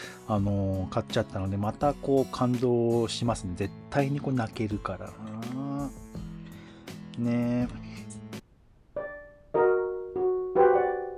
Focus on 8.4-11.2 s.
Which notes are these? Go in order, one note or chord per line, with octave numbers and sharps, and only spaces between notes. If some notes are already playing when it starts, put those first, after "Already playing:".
D5
F#4 A#4 D#5
F#4
F#4 G4 B4 C5
D5 F#5